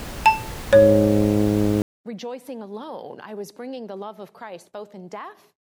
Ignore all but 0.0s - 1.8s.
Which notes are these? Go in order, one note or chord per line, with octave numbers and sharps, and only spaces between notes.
A5
G#2 C#5